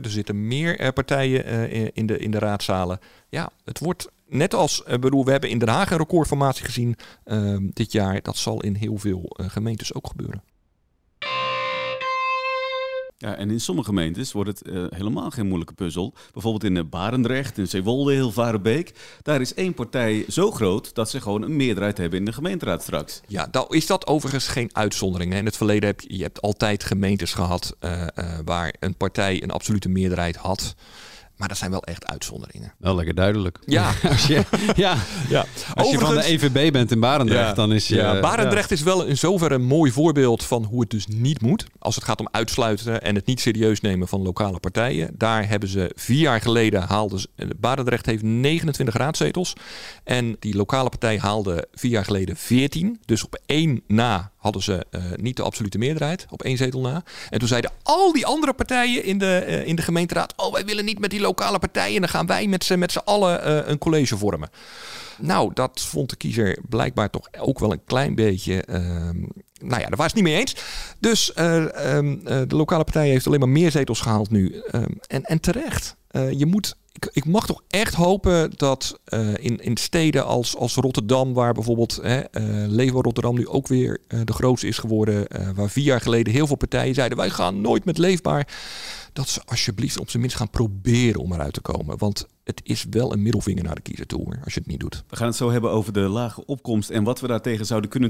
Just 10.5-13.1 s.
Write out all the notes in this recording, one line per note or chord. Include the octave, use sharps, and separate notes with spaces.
C5 D5
C5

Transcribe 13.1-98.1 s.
Ja, en in sommige gemeentes wordt het uh, helemaal geen moeilijke puzzel. Bijvoorbeeld in Barendrecht, in Zeewolde, Hilvarenbeek. Daar is één partij zo groot dat ze gewoon een meerderheid hebben in de gemeenteraad straks. Ja, nou is dat overigens geen uitzondering. Hè? In het verleden heb je, je hebt altijd gemeentes gehad waar een partij een absolute meerderheid had. Maar dat zijn wel echt uitzonderingen. Wel lekker duidelijk. Ja. Als je, ja. ja. Als je van de EVB bent in Barendrecht, ja. dan is je... Ja, Barendrecht ja. is wel in zoverre een mooi voorbeeld van hoe het dus niet moet. Als het gaat om uitsluiten en het niet serieus nemen van lokale partijen. Daar hebben ze vier jaar geleden haalden ze, Barendrecht heeft 29 raadzetels. En die lokale partij haalde vier jaar geleden 14. Dus op één na hadden ze uh, niet de absolute meerderheid, op één zetel na. En toen zeiden al die andere partijen in de, uh, in de gemeenteraad... oh, wij willen niet met die lokale partijen... dan gaan wij met z'n met allen uh, een college vormen. Nou, dat vond de kiezer blijkbaar toch ook wel een klein beetje... nou ja, daar was het niet mee eens. Dus um, de lokale partij heeft alleen maar meer zetels gehaald nu. Um, en, en terecht. je moet ik, ik, mag toch echt hopen dat uh, in, in steden als, als Rotterdam, waar bijvoorbeeld uh, Leefbaar Rotterdam nu ook weer uh, de grootste is geworden, waar vier jaar geleden heel veel partijen zeiden wij gaan nooit met Leefbaar, dat ze alsjeblieft op zijn minst gaan proberen om eruit te komen. Want het is wel een middelvinger naar de kiezer toe hoor, als je het niet doet. We gaan het zo hebben over de lage opkomst en wat we daartegen zouden kunnen